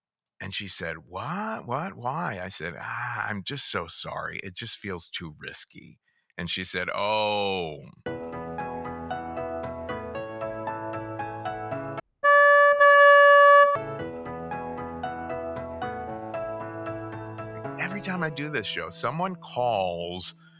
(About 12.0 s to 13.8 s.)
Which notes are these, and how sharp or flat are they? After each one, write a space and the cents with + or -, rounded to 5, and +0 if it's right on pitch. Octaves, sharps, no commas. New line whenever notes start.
D5 -35
D5 -45